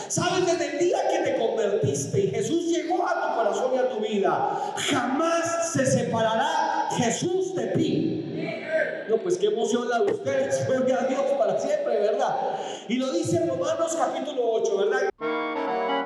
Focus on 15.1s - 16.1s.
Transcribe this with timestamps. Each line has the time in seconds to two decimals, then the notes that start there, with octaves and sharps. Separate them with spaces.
15.21 D#3 A#3 E4 C#6
15.55 C#4 E4 A4 C#5 A5 A#5
15.67 G3 A#3 E4 C#5 F#5
15.88 C#4 B5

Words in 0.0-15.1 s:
Sabes, desde el día que te convertiste y Jesús llegó a tu corazón y a tu vida, jamás se separará Jesús de ti. No, pues qué emoción la de ustedes. Gloria a Dios para siempre, ¿verdad? Y lo dice Romanos capítulo 8, ¿verdad?